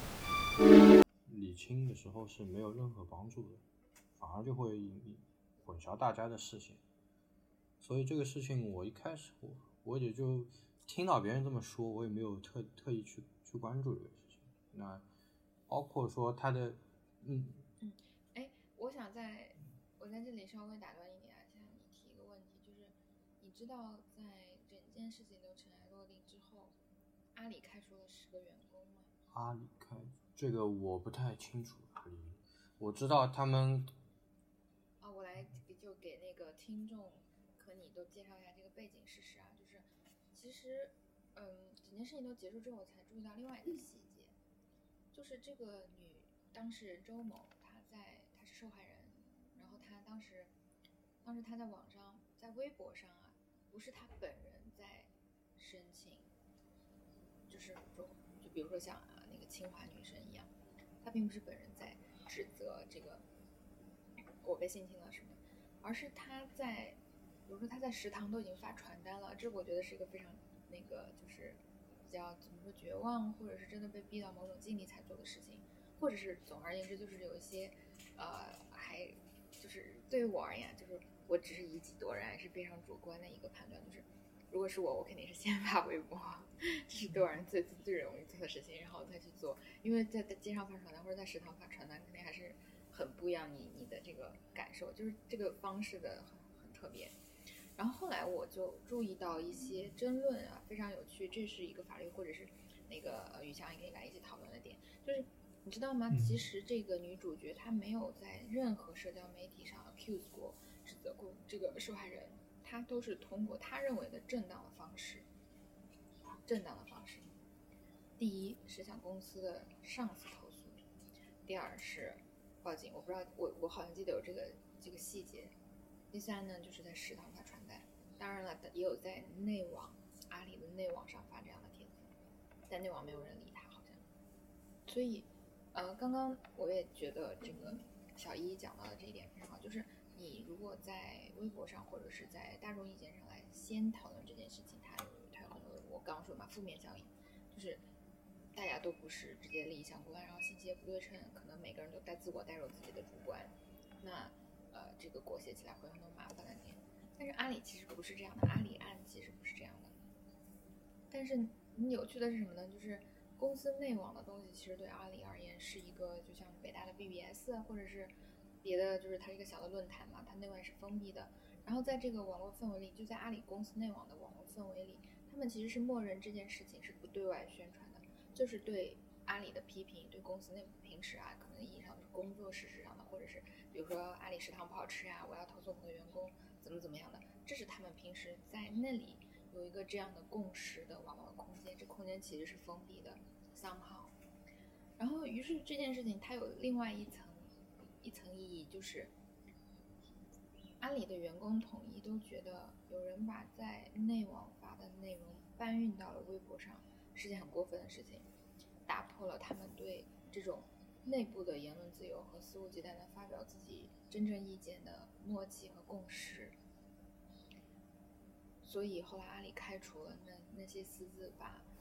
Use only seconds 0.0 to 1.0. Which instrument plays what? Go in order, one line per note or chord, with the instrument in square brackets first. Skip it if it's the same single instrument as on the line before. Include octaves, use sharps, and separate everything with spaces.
[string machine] D6
G#3 D4 D#4 F#4 A4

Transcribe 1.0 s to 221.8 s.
理清的时候是没有任何帮助的，反而就会混淆大家的视线。所以这个事情，我一开始我我也就听到别人这么说，我也没有特特意去去关注这个事情。那包括说他的，嗯嗯，哎，我想在我在这里稍微打断一点啊，向。你提一个问题，就是你知道，在整件事情都尘埃落定之后，阿里开除了十个员工吗？阿里开这个我不太清楚，阿里我知道他们啊，我来就给那个听众和你都介绍一下这个背景事实啊，就是其实，嗯，整件事情都结束之后，我才注意到另外一个细节，就是这个女当事人周某，她在她是受害人，当时，当时他在网上在微博上啊，不是他本人在申请，就是说，就比如说像啊那个清华女生一样，她并不是本人在指责这个我被性侵了什么，而是他在，比如说他在食堂都已经发传单了，这我觉得是一个非常那个就是比较怎么说绝望，或者是真的被逼到某种境地才做的事情，或者是总而言之就是有一些呃还就是对于我而言，就是我只是以己度人，是非常主观的一个判断，就是如果是我，我肯定是先发微博，这是对我而言最最最容易做的事情，然后再去做，因为在在街上发传单或者在食堂发传单，肯定还是很不一样你你的这个感受，就是这个方式的很很特别。然后后来我就注意到一些争论啊，非常有趣，这是一个法律或者是那个呃宇翔也可以来一起讨论的点，就是你知道吗？嗯其实这个女主角她没有在任何社交媒体上 accuse 过、指责过这个受害人，她都是通过她认为的正当的方式，正当的方式。第一是向公司的上司投诉，第二是报警。我不知道，我我好像记得有这个这个细节。第三呢，就是在食堂发传单，当然了，也有在内网阿里的内网上发这样的帖子，但内网没有人理他，好像。所以，呃，刚刚我也觉得这个小一讲到的这一点非常好，就是你如果在微博上或者是在大众意见上来先讨论这件事情，它有它有很多我刚刚说嘛负面效应，就是大家都不是直接利益相关，然后信息也不对称，可能每个人都带自我带入自己的主观，那呃这个裹挟起来会有很多麻烦的点。但是阿里其实不是这样的，阿里案其实不是这样的。但是你有趣的是什么呢？就是 公司内网的东西，其实对阿里而言是一个，就像北大的 BBS 或者是 别的，就是它是一个小的论坛嘛，它内外是封闭的。然后在这个网络氛围里，就在阿里公司内网的网络氛围里，他们其实是默认这件事情是不对外宣传的，就是对阿里的批评，对公司内部平时啊，可能意义上是工作事实上的，或者是比如说阿里食堂不好吃啊，我要投诉我们的员工怎么怎么样的，这是他们平时在那里有一个这样的共识的网络空间，这空间其实是封闭的，somehow。然后，于是这件事情它有另外一层一层意义，就是阿里的员工统一都觉得有人把在内网发的内容搬运到了微博上，是件很过分的事情，打破了他们对这种内部的言论自由和肆无忌惮的发表自己真正意见的默契和共识。所以后来阿里开除了那那些私自把